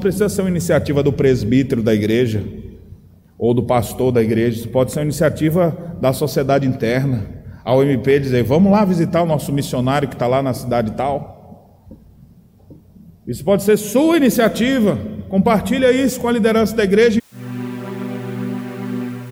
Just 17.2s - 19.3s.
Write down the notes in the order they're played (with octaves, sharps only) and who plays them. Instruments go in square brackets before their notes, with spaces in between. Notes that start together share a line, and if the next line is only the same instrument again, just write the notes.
[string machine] B2 G3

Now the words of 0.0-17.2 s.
precisa ser uma iniciativa do presbítero da igreja ou do pastor da igreja, isso pode ser uma iniciativa da sociedade interna. A OMP dizer: vamos lá visitar o nosso missionário que está lá na cidade tal. Isso pode ser sua iniciativa. Compartilha isso com a liderança da igreja